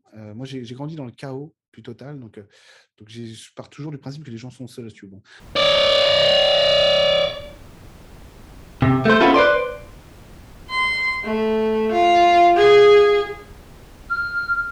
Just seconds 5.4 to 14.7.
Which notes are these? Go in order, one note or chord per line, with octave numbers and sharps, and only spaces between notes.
C#5 D5
C3
A3 C5
B3 C#4 E4 F4 A4
B4 C5 D5 C6
C6
A3
F4
G#4
F6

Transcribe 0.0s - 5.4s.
Euh, moi, j'ai grandi dans le chaos plus total, donc, euh, donc je pars toujours du principe que les gens sont seuls. Bon.